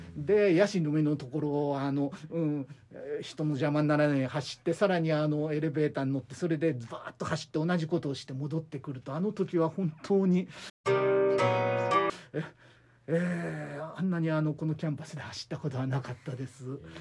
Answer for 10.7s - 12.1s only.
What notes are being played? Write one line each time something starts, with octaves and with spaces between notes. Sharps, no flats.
C3 D#3 G3
A#2 F#3 B3 D#4
E3 G3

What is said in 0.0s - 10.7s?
でヤシの上のところをあの、うん、えー人の邪魔にならないように走ってさらにあのエレベーターに乗ってそれでバーッと走って同じことをして戻ってくるとあの時は本当に